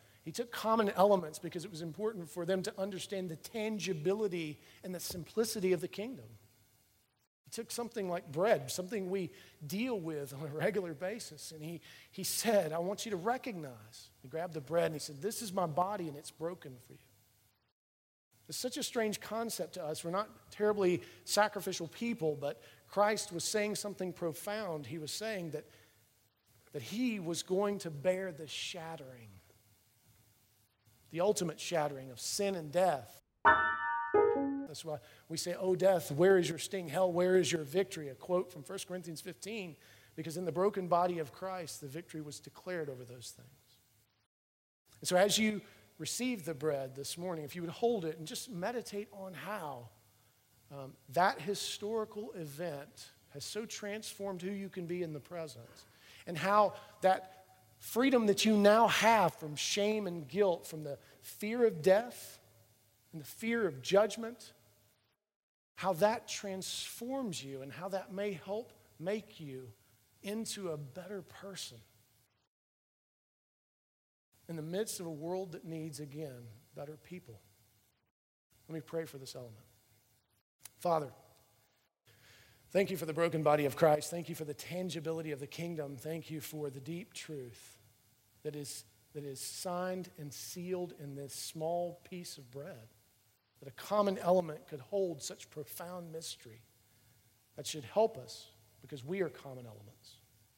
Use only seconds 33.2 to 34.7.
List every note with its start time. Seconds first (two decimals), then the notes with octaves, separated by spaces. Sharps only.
33.45 A#5 D6 E6 F#6 G#6 A6
34.14 G#4 A#4
34.35 C#4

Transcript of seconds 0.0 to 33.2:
he took common elements because it was important for them to understand the tangibility and the simplicity of the kingdom. He took something like bread, something we deal with on a regular basis, and he, he said, I want you to recognize. He grabbed the bread and he said, This is my body and it's broken for you. It's such a strange concept to us. We're not terribly sacrificial people, but Christ was saying something profound. He was saying that, that he was going to bear the shattering, the ultimate shattering of sin and death.